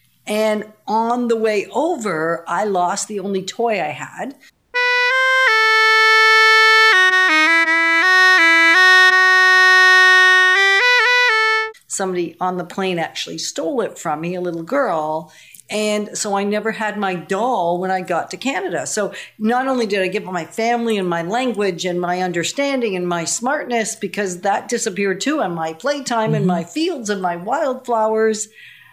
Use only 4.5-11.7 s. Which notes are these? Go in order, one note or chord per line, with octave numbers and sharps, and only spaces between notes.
B4
C5
A4
F#4
F#4
D#4
E4
E4
F#4
E4
F#4
F#4
G4
B4
A4
B4
A4